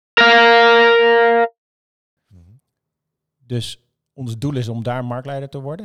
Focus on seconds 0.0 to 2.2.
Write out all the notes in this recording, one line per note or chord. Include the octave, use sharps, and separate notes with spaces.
A#4 F5